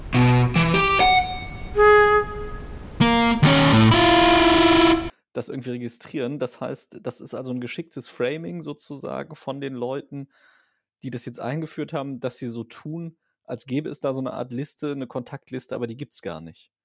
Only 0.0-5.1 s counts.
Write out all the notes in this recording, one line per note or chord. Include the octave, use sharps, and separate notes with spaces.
B2
E3
G4
F#5
G#4
A#3
D#2 C#4
A2
E4 F4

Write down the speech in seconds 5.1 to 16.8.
das irgendwie registrieren. Das heißt, das ist also ein geschicktes Framing sozusagen von den Leuten, die das jetzt eingeführt haben, dass sie so tun, als gäbe es da so eine Art Liste, eine Kontaktliste, aber die gibt's gar nicht.